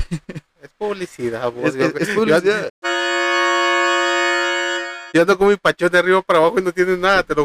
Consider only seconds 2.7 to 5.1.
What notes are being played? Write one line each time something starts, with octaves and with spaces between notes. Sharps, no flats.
F4 C#5 A#5 C#6 D#6 F#6